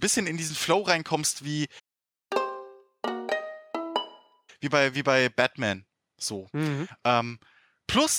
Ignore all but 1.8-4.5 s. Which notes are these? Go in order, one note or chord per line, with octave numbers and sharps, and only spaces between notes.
G4 C5
A#3 F#4
D#5 G5
E4
B5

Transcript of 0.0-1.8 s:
ein bisschen in diesen Flow reinkommst wie,